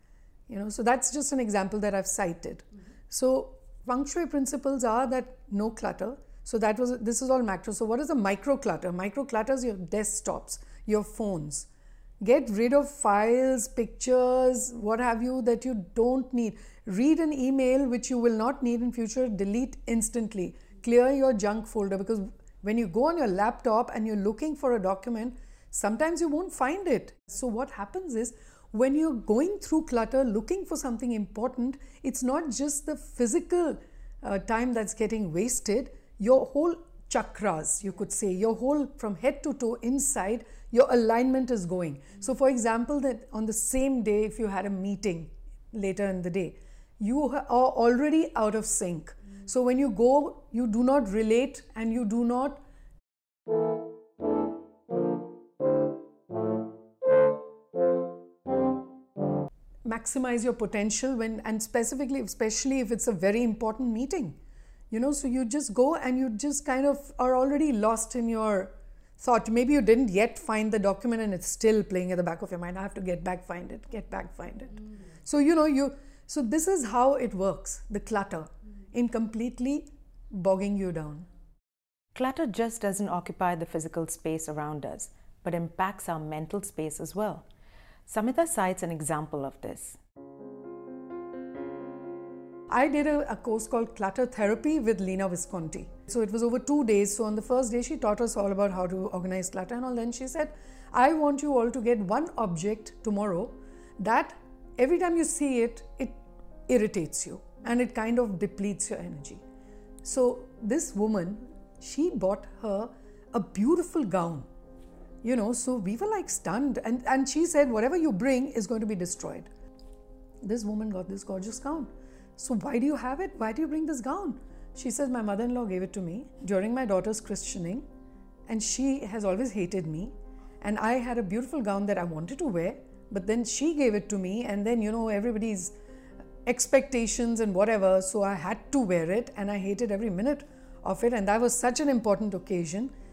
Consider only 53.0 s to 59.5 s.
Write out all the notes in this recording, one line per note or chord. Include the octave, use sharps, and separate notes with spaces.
E3 A#3 E4 A4
E2 E3 A3 D4 A4
D3 F3 A#3
D3 A3 E4 G4 C5
A2 F3 A3
D3 A3 D4 A4 C5
F3 C4 F4 A4 C5
F2 D3 G3 C4 G4
F2 D3 G3